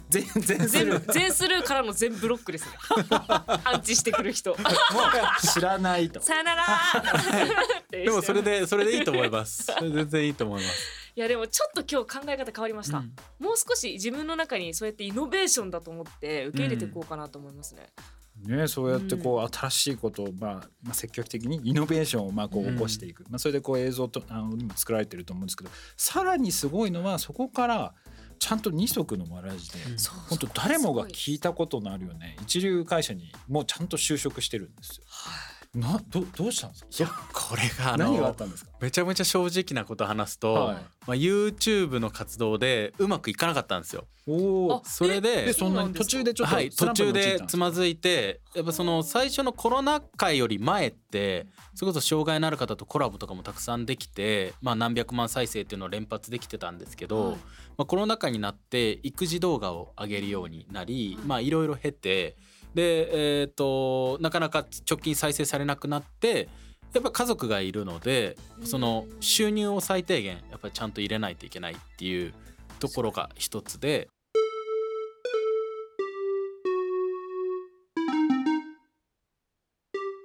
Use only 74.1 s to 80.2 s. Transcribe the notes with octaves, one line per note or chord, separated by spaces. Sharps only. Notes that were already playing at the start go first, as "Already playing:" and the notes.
A4
B4
A4
G4
F#4
E4
C4
D#4
C4
D#4
G4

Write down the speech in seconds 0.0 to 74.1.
全然全部全スルーからの全ブロックですね。アンチしてくる人。知らないと。さよなら。ででもそれでそれでいいと思います。全然いいと思いますいやでもちょっと今日考え方変わりました、うん。もう少し自分の中にそうやってイノベーションだと思って受け入れていこうかなと思いますね、ね、そうやってこう新しいことを、まあ、まあ積極的にイノベーションをまあこう起こしていく、まあ、それでこう映像とあのにも作られてると思うんですけどさらにすごいのはそこからちゃんと二足のわらじで、うん。本当誰もが聞いたことのあるよね。一流会社にもうちゃんと就職してるんですよ。などどうしたんですか？いやこれがあ何があっのたんですか？めちゃめちゃ正直なこと話すと、はい。まあ、YouTube の活動でうまくいかなかったんですよ。おおあそれででそんなに途中でちょっとはい、途中でつまずいてやっぱその最初のコロナ禍より前ってそれこそ障害のある方とコラボとかもたくさんできて、まあ、何百万再生っていうのを連発できてたんですけど、はい。まあ、コロナ禍になって育児動画を上げるようになりまあいろいろ経てで、えー、となかなか直近再生されなくなってやっぱ家族がいるのでその収入を最低限やっぱりちゃんと入れないといけないっていうところが一つで。